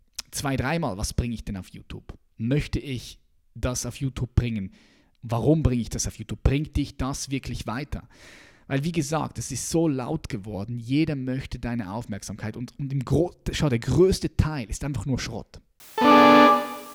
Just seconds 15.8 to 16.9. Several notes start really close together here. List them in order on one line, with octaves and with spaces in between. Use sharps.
A4 B3 D4 D5 G#4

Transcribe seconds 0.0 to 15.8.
zwei, dreimal, was bringe ich denn auf YouTube? Möchte ich das auf YouTube bringen? Warum bringe ich das auf YouTube? Bringt dich das wirklich weiter? Weil, wie gesagt, es ist so laut geworden, jeder möchte deine Aufmerksamkeit. Und, und im Gro schau, der größte Teil ist einfach nur Schrott.